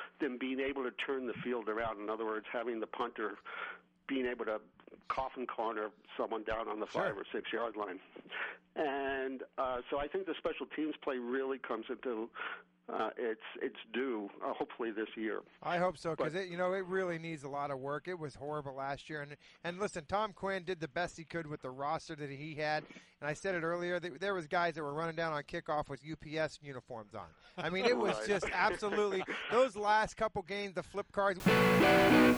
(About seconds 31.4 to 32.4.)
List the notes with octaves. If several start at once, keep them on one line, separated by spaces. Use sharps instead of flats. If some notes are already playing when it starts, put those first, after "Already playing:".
F#3 A4 B4
E4 G4 A#4 D5 F#5
A3 B3 D#4 F#4 B4 D#5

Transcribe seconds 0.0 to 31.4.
than being able to turn the field around. In other words, having the punter being able to coffin corner someone down on the Sure. five or six yard line. And uh, so I think the special teams play really comes into uh, its its due, uh, hopefully this year. I hope so because it, you know, it really needs a lot of work. It was horrible last year, and and listen, Tom Quinn did the best he could with the roster that he had. And I said it earlier, that there was guys that were running down on kickoff with UPS uniforms on. I mean, it was just absolutely those last couple games, the flip cards.